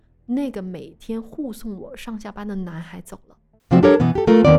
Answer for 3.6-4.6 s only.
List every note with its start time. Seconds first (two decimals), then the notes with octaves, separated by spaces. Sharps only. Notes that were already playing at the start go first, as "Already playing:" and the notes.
3.71 C3 F3 G3 A3 C4 F#4
3.83 D4 G4 A4 A#4 C#5
4.00 B2 E3 B3
4.15 G4 A4
4.27 A3 F4 A4 A#4
4.45 D#2 B2 D#3 B3 C4 D5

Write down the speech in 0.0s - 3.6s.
那个每天护送我上下班的男孩走了，